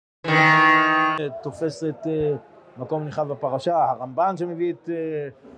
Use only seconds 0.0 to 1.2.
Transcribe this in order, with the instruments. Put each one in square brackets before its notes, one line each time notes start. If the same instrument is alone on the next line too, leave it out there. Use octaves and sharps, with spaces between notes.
[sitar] D#3 E3